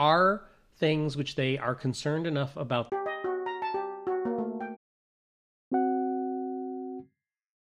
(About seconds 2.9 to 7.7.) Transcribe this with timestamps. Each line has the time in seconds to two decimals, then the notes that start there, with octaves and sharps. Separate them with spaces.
2.92 G4
3.06 D#5
3.24 F#4
3.46 A#5
3.62 A5
3.74 G4
4.07 F#4
4.25 A#3
4.38 A3
4.61 G5
5.72 C4 F#4 F#5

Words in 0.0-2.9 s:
are things which they are concerned enough about